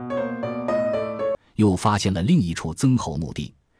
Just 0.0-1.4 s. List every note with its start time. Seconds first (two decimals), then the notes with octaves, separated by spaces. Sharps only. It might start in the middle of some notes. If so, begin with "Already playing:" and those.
Already playing: B2
0.10 C#5
0.17 A#3 C5
0.43 B2 D5
0.68 A2 D#5
0.93 A3 D5
1.19 A3 C#5